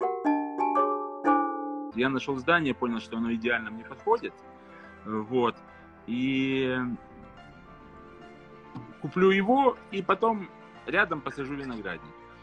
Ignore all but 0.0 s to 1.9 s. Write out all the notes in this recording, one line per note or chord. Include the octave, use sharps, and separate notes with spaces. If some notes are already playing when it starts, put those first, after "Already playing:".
F#4 G4 A#4 F#5
D4 D#5 A5
F#4 G4 G#5 A5
F#4 G#4 C#5 D6
D4 E4 A4 C5 G#5 D6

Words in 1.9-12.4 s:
Я нашел здание, понял, что оно идеально мне подходит. Вот. И куплю его, и потом рядом посажу виноградник.